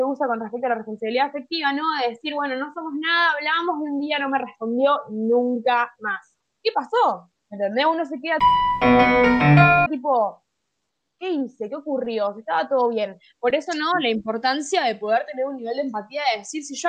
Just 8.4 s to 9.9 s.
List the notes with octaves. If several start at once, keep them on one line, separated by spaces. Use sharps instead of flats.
B5
B2
B3
A#4
D3
F4